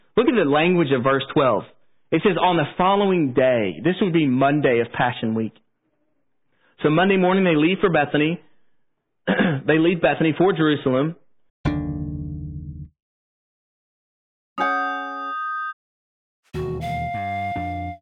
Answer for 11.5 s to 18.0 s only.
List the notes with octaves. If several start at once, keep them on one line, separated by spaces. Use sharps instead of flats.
F#1 D#2 D3 D4
C#4 G#4 F#5 D#6 G6
E1 D#2 F#4
F5
G2
F2 D4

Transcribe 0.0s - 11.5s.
Look at the language of verse 12. It says, on the following day, this would be Monday of Passion Week. So Monday morning they leave for Bethany. they leave Bethany for Jerusalem.